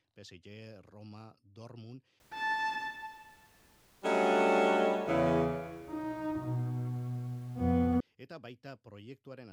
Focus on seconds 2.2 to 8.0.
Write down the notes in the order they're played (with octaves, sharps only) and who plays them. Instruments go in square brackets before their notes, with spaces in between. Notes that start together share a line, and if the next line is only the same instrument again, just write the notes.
[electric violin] A5
[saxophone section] F#3 G3 A3 C#4 D4 D#5
E2 C#3 E3
[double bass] D#4
B2
F2 B3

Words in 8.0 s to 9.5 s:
eta baita proiektuaren